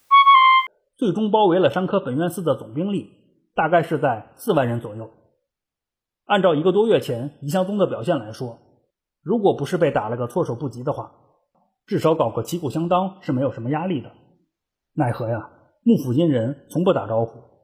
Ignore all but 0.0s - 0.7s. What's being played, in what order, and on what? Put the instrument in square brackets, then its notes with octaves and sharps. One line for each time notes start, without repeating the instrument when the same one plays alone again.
[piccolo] C#6
C#6
C6